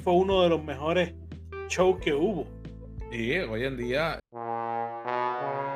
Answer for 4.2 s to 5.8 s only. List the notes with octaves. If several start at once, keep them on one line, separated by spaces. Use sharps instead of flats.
A#2
B2
C#3